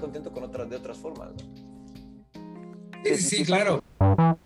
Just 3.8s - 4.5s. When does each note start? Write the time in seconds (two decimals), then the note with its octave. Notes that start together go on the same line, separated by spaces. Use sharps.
4.01 G2
4.18 E3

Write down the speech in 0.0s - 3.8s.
contento con otras, de otras formas, ¿no? Sí, sí, claro,